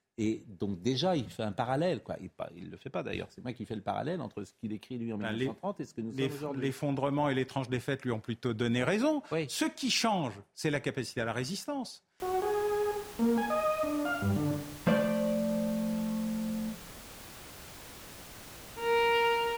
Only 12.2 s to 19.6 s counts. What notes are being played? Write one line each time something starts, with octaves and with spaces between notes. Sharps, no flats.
F#4
G#4
A#3
G#5
D#5
D4
F5
G2
D3
F3 A3 C5 D5
A#4